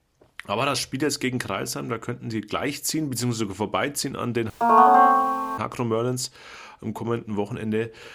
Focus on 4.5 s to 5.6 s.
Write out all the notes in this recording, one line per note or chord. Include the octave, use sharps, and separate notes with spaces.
A#3
A3
B3
C#4
C4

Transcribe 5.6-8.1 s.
Hakro Merlins am kommenden Wochenende.